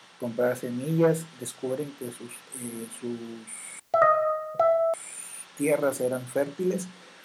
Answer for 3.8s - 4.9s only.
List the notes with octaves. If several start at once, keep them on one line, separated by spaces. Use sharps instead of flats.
E5
D#5
E5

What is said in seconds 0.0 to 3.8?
comprar semillas, descubren que sus, eh, sus